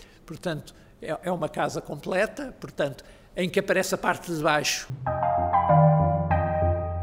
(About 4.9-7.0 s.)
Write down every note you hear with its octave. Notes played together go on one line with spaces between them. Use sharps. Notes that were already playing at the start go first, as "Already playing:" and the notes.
Already playing: C3
F2 D#5 G5
F5 G#5
F2
G5 B5
D#3 D5 F5
F2
F2 D#5 G5
F2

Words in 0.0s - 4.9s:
Portanto, é, é uma casa completa, portanto, em que aparece a parte de baixo,